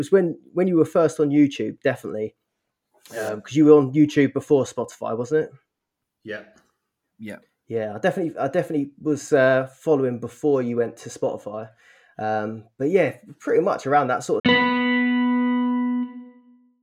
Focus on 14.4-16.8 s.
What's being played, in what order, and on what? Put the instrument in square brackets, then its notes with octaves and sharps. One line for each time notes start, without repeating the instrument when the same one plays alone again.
[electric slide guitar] B3 B4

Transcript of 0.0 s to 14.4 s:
was when when you were first on YouTube, definitely. Because you were on YouTube before Spotify, wasn't it? yeah, Yeah. Yeah, I definitely, I definitely was uh, following before you went to Spotify. Um, but yeah, pretty much around that sort